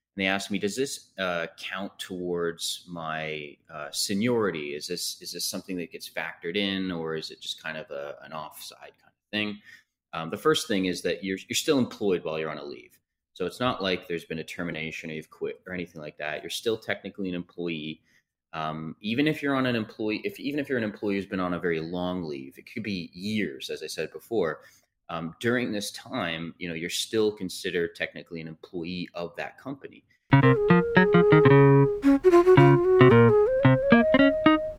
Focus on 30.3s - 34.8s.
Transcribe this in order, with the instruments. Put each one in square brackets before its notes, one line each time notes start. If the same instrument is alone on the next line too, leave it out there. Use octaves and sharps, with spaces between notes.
[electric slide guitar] C#3
[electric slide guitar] C3 [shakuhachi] A#4
[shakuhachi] G#4
[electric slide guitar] F3 [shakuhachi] A#4
[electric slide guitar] F#3 [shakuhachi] G#4
[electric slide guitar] F3
D#3
C3
C#3
[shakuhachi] C#4
F#4
F4
F#4
[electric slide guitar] C#3 [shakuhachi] F4
[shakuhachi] F#4
[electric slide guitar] C3
[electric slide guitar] A#2 [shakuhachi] A#4
[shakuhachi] G#4
C5
C#5
[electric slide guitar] C3 [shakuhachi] C5
[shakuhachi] C#5
[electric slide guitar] A#3 [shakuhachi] F5
[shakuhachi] D#5
[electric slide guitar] C4
[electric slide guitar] C#4 [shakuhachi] D#5
[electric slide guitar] D#4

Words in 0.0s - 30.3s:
And they ask me, does this uh, count towards my uh, seniority? Is this is this something that gets factored in, or is it just kind of a, an offside kind of thing? Um, the first thing is that you're you're still employed while you're on a leave, so it's not like there's been a termination or you've quit or anything like that. You're still technically an employee. Um, even if you're on an employee, if even if you're an employee who's been on a very long leave, it could be years, as I said before. Um, during this time, you know, you're still considered technically an employee of that company,